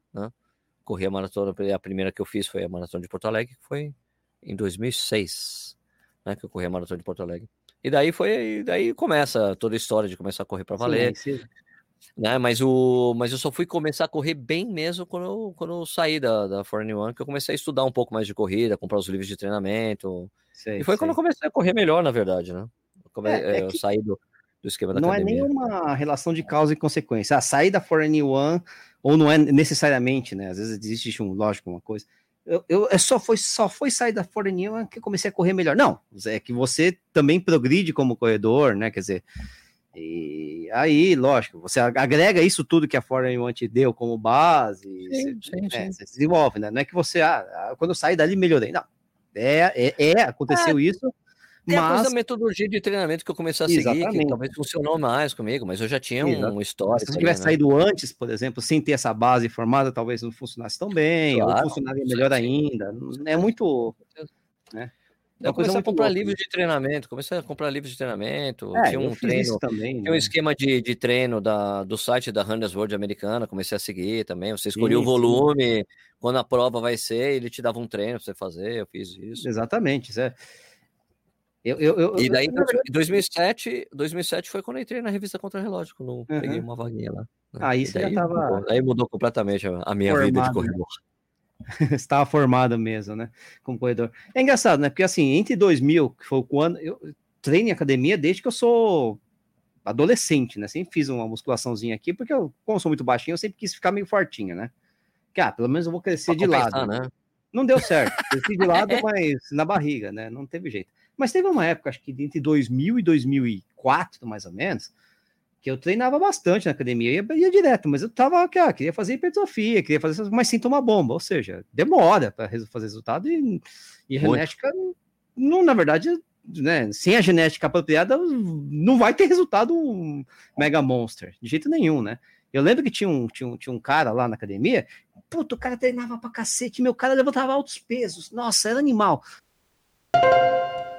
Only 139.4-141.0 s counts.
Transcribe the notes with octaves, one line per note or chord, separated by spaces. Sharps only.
F5
C5
F5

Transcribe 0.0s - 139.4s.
né? Corri a maratona, a primeira que eu fiz foi a maratona de Porto Alegre, que foi em 2006, né? Que eu corri a maratona de Porto Alegre. E daí foi, daí começa toda a história de começar a correr para valer, Sim, né? Mas o, mas eu só fui começar a correr bem mesmo quando eu, quando eu saí da da 491, que eu comecei a estudar um pouco mais de corrida, comprar os livros de treinamento. sei, e foi sei. quando eu comecei a correr melhor, na verdade, né? Eu, come- É, é eu saí do, do esquema da Não é academia. nenhuma relação de causa e consequência. Ah, sair da 4N1, ou não é necessariamente, né? Às vezes existe um, lógico, uma coisa. Eu, eu é só foi só foi sair da 4N1 que comecei a correr melhor. Não, é que você também progride como corredor, né? Quer dizer, e aí, lógico, você agrega isso tudo que a 4N1 te deu como base, Sim, você, sim, é, sim. você se desenvolve, né? Não é que você, ah, ah, quando eu saí dali, melhorei. Não. É, é, é aconteceu isso, Tem a coisa mas da metodologia de treinamento que eu comecei a seguir, que Exatamente. talvez funcionou mais comigo, mas eu já tinha Exato. um histórico. Se tivesse né? saído antes, por exemplo, sem ter essa base formada, talvez não funcionasse tão bem, ou Claro, funcionaria melhor ainda. É muito. Né? Eu comecei a comprar livros de treinamento, comecei a comprar livros de treinamento, É, tinha um treino, isso também. tinha um né? esquema de, de treino da, do site da Runners World americana, comecei a seguir também. Você escolhia Sim, o volume, quando a prova vai ser, ele te dava um treino pra você fazer, eu fiz isso. Exatamente. isso é. Eu, eu, eu, E daí, eu- em 2007, 2007 foi quando eu entrei na revista Contra Relógio, quando Uhum. peguei uma vaguinha lá. né? Aí E você já daí tava- mudou, Aí mudou completamente a, minha vida de Formado, né? corredor. estava formado mesmo, né? Como corredor. É engraçado, né? Porque assim, entre 2000, que foi o ano, eu treino em academia desde que eu sou adolescente, né? Sempre fiz uma musculaçãozinha aqui, porque eu, como sou muito baixinho, eu sempre quis ficar meio fortinho, né? Que, ah, pelo menos eu vou crescer Pra de lado. né? Não deu certo. Fui de lado, mas na barriga, né? Não teve jeito. Mas teve uma época, acho que entre 2000 e 2004, mais ou menos, que eu treinava bastante na academia, ia, ia direto, mas eu tava, ah, queria fazer hipertrofia, queria fazer, mas sem tomar bomba, ou seja, demora para fazer resultado e, e a genética, não, na verdade, né, sem a genética apropriada, não vai ter resultado um mega monster, de jeito nenhum, né? Eu lembro que tinha um, tinha um, tinha um cara lá na academia, puto, o cara treinava pra cacete, meu cara levantava altos pesos, nossa, era animal.